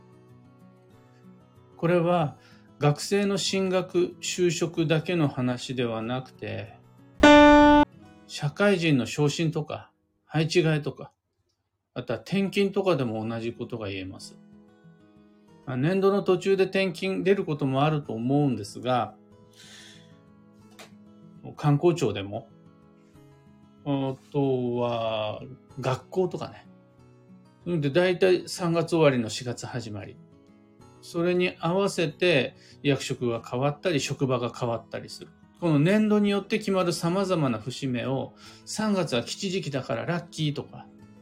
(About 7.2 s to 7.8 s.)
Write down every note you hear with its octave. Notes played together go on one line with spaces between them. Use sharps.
D4